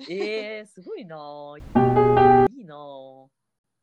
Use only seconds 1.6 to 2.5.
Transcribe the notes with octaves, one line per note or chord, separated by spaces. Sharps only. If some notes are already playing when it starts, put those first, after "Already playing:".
B2 G4
G#4
G4